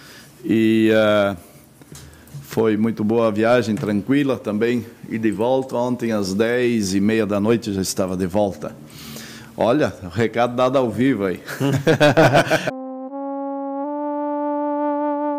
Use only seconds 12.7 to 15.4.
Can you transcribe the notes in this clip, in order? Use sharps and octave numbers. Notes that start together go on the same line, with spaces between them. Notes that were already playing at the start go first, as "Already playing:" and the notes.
Already playing: C4
C#4
D4